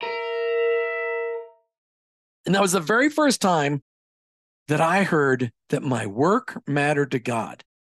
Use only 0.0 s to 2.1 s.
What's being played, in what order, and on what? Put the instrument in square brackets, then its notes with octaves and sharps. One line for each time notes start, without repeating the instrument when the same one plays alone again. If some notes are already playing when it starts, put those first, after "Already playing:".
[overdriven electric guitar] A#4 [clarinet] E5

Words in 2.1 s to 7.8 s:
And that was the very first time that I heard that my work mattered to God,